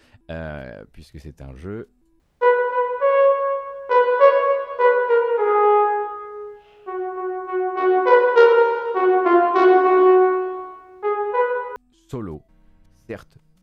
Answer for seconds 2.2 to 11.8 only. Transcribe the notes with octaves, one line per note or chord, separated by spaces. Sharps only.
B4
B4
C#5
B4
C#5
B4
A#4
G#4
F#4
F#4
F#4
F#4
B4
A#4
F#4
F4
F#4
F#4
G#4
B4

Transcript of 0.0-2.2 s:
euh, puisque c'est un jeu